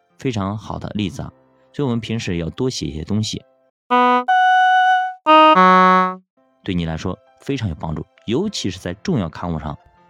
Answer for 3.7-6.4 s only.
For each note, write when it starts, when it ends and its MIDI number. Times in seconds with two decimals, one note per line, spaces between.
3.91 4.18 59
4.29 5.10 78
5.27 5.52 63
5.56 6.12 54